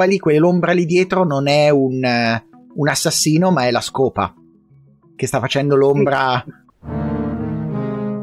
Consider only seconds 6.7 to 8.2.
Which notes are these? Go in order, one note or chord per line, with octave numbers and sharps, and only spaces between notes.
D#2 A2 D3 E3 A3 A#3
A2 D#3 A3
C3 G#3